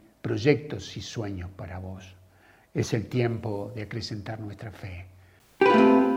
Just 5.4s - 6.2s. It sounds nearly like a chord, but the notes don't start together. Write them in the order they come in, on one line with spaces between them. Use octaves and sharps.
G4 B4 F4 A3 C4